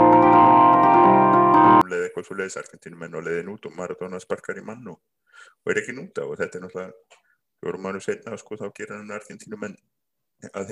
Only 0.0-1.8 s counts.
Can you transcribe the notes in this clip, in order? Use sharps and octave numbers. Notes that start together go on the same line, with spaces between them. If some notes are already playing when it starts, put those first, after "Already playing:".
Already playing: A#2 F3 D#4 C5
A#4
G4
F4
C3 F3
A#4
G4
F4
C3 D#3 G3
F4
D#4
A#2 G3 F4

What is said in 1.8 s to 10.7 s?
eða eitthvað svo leiðis Argentínum en á leiðin út og Maradona sparkar í mann og, og er ekki núta og þetta er náttúrulega fjórum mánu setna sko þá gerir hann Argentínum en að